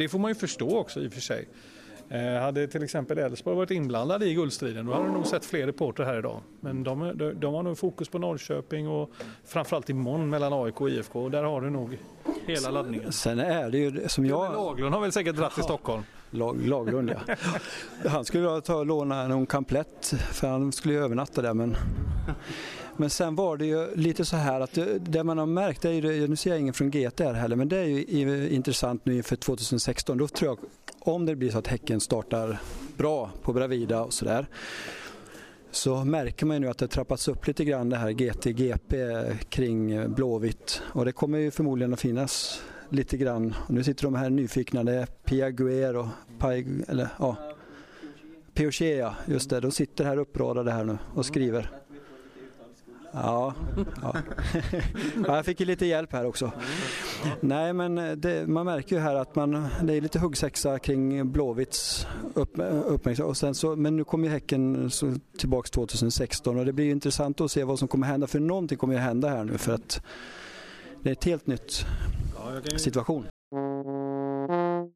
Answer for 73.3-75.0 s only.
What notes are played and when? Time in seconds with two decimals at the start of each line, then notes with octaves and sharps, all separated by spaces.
73.53 C#3
73.84 C#3
74.49 F3